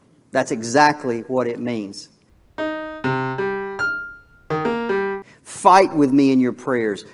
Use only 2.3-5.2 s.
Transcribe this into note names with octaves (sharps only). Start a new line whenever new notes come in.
D#4
C3
G3
F6
D#3
A#3
G3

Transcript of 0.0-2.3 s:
That's exactly what it means.